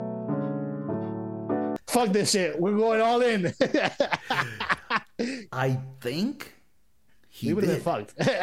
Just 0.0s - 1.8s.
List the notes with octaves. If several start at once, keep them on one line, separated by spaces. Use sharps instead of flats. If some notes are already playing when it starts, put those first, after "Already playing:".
Already playing: B2 F#3 A3
D3 G#3 C#4
A2 F#3 A3
A3 D4 F#4 B4